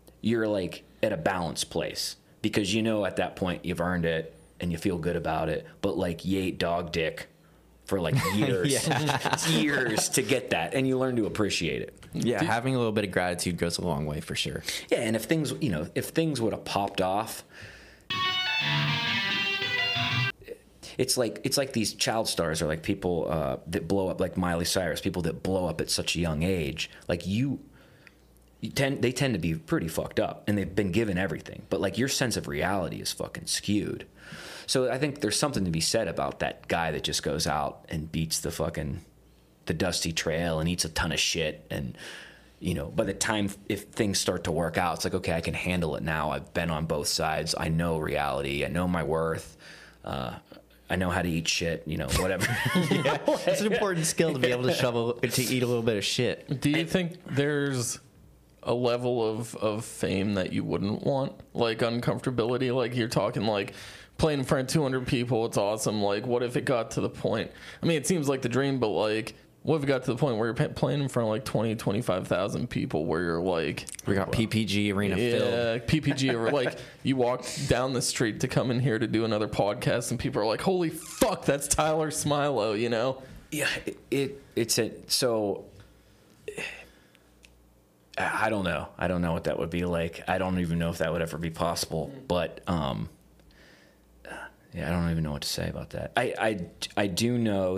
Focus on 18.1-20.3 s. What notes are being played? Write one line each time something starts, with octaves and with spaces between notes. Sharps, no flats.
F#4
F#5
A5
D2
A#3
G3
G4
B4
F5
B2
G4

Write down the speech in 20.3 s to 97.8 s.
it's like it's like these child stars are like people uh, that blow up, like Miley Cyrus, people that blow up at such a young age. Like you, you tend they tend to be pretty fucked up, and they've been given everything, but like your sense of reality is fucking skewed. So I think there's something to be said about that guy that just goes out and beats the fucking the dusty trail and eats a ton of shit and you know by the time if things start to work out it's like okay i can handle it now i've been on both sides i know reality i know my worth uh, i know how to eat shit you know whatever It's an important skill to be able to shovel to eat a little bit of shit. Do you think there's a level of, of fame that you wouldn't want? Like uncomfortability? Like you're talking like playing in front of 200 people, it's awesome. Like, what if it got to the point? I mean, it seems like the dream, but like, it got to the point where you're playing in front of like 20, 25,000 people where you're like, We got PPG arena filled. yeah, PPG, or like you walk down the street to come in here to do another podcast and people are like, holy fuck, that's Tyler Smilo, you know? yeah it, it it's a so i don't know i don't know what that would be like i don't even know if that would ever be possible but um yeah i don't even know what to say about that i i i do know